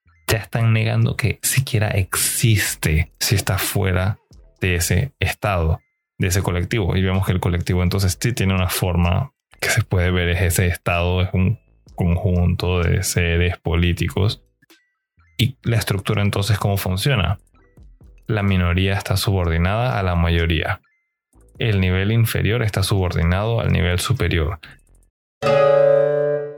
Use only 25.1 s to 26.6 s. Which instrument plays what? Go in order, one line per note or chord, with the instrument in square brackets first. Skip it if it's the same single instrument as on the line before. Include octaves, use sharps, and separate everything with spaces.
[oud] D3 G#4 [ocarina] C#5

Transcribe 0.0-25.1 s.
ya están negando que siquiera existe si está fuera de ese estado, de ese colectivo. Y vemos que el colectivo entonces sí tiene una forma que se puede ver, es ese estado, es un conjunto de seres políticos. Y la estructura entonces, ¿cómo funciona? La minoría está subordinada a la mayoría el nivel inferior está subordinado al nivel superior.